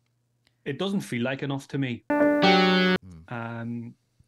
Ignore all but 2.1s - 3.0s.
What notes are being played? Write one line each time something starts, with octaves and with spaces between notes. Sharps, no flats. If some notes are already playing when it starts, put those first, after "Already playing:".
Already playing: D4
D4
F#3 G4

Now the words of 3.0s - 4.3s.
Mm. Um,